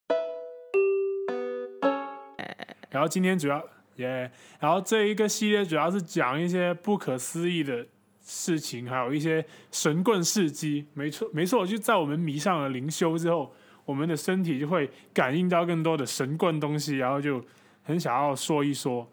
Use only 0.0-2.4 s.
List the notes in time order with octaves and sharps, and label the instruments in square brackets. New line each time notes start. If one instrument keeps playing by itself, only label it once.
[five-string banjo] B4 E5
[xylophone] G4
[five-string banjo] B3
C#4 A4 C#5